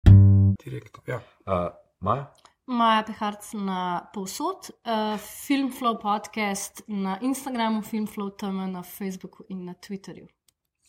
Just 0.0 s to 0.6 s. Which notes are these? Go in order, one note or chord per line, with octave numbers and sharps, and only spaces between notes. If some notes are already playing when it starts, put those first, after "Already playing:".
G2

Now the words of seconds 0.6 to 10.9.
Direkt, ja. Uh, Maja? Maja Peharc na povsod, uh, Filmflow podcast na Instagramu, Filmflow tam na Facebooku in na Twitterju.